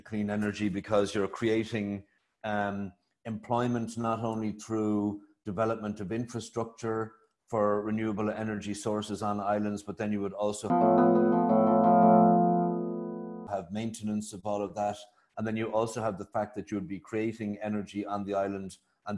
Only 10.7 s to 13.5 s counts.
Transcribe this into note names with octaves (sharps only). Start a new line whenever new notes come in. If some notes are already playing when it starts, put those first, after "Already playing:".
Already playing: F3 B3
A2
B3
B3
F3
A2
F3
F3
A2